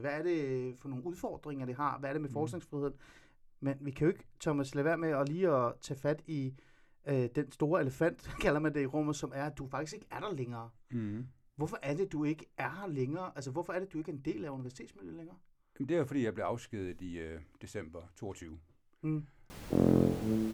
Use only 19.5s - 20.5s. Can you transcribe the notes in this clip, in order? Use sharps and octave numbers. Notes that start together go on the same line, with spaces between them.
F1
A2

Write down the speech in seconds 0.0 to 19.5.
Hvad er det for nogle udfordringer, det har? Hvad er det med mm. forskningsfriheden? Men vi kan jo ikke, Thomas, lade være med at lige at tage fat i øh, den store elefant, kalder man det i rummet, som er, at du faktisk ikke er der længere. Mm. Hvorfor er det, du ikke er her længere? Altså, hvorfor er det, du ikke er en del af universitetsmiljøet længere? Jamen, det er fordi, jeg blev afskedet i øh, december 22. Mm.